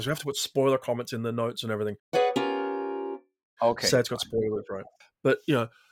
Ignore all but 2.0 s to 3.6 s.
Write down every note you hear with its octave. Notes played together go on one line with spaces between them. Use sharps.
G#4 B4 C#5 D5 F#5
C#4 F4 G4 A#4